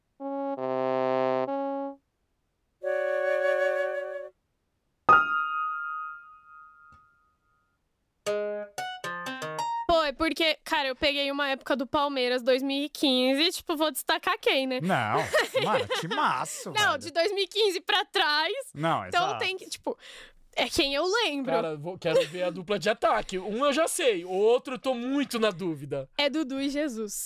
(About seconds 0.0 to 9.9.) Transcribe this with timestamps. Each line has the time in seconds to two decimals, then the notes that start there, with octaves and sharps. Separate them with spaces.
0.20 C#4
0.58 C3
1.48 C#4
2.82 F#4 C#5 D5
5.09 D#6 F6
8.26 G#3
8.78 F#5
9.04 F3
9.26 C4
9.42 D#3
9.59 A#5